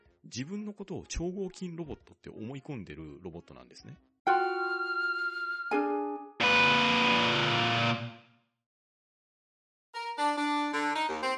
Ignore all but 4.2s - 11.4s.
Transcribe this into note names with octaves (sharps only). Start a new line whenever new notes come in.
F4 F#4 G5 F6
D4 G#4 G#5
A#2 B4
A#4
D4
D4
D3
D#4
D#2
C4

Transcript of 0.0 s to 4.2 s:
自分のことを超合金ロボットって思い込んでるロボットなんですね。